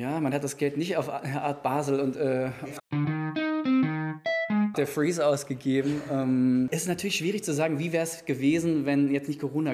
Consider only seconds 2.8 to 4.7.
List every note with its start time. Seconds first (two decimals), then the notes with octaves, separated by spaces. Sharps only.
2.92 D3
3.07 D#3
3.36 D#4
3.65 C4
3.83 D#3
4.26 E5
4.50 G#3